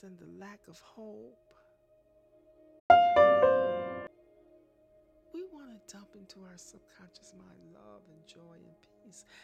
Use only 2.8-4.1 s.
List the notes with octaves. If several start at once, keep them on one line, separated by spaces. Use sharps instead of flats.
F5
D5
C5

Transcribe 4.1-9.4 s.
We want to dump into our subconscious mind love and joy and peace